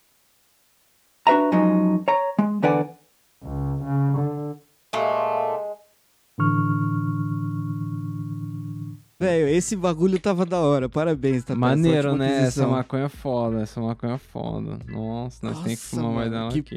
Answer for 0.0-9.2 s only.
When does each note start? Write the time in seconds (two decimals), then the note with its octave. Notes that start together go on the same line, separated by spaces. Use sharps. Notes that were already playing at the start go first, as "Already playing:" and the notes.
1.27 D4 F#4 B4 E5 A#5
1.52 F#2 F3 F#3 G#3 D#4
2.08 C#5 A#5
2.39 G#3
2.62 E2 D3 B4 D5 F#5 G#5
3.43 C#2
3.84 C#3
4.18 D3
4.93 A#2 G#3 A3 E5 F5
6.38 A2 D3 E3 D4 C#6 F6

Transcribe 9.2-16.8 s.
velho. Esse bagulho tava da hora. Parabéns, tá Maneiro, né? Essa maconha é foda, essa maconha é foda. Nossa, nós temos que Nossa, fumar mais mano, dela que aqui.